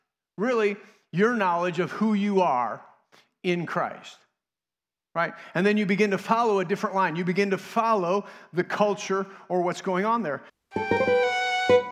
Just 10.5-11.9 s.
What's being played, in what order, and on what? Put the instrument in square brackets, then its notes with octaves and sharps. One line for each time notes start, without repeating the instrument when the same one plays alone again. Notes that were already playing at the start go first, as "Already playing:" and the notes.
[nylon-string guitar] A4 [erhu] G5
[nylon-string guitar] A#4
C5
B4
[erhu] F#5
[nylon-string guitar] B4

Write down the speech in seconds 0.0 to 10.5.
really your knowledge of who you are in Christ right? And then you begin to follow a different line. You begin to follow the culture or what's going on there.